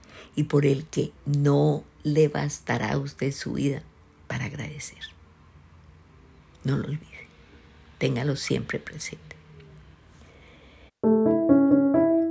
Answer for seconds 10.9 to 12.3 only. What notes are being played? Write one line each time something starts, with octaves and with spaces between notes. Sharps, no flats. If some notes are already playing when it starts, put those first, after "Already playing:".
A3
E4
C#4
C#4
E4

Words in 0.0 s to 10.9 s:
y por el que no le bastará a usted su vida para agradecer. No lo olvide, téngalo siempre presente.